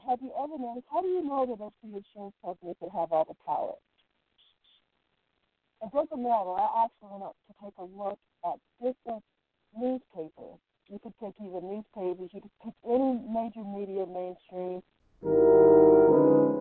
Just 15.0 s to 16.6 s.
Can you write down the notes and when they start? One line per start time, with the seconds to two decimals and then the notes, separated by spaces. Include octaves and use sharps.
15.24 G#1 D#3 G3 E4 F#4 A#4
16.08 D3 F3 G#3 C#4 D#4 B4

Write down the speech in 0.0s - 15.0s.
have you ever noticed, how do you know that it's the insurance companies that have all the power? It doesn't matter. I actually went up to take a look at different newspapers. You could take even newspapers. You could pick any major media, mainstream,